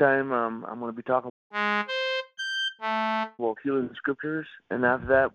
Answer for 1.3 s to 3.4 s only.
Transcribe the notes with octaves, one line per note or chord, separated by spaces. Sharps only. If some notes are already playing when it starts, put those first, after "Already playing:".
G#3
C5
G6
A3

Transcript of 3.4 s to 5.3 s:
about healing scriptures, and after that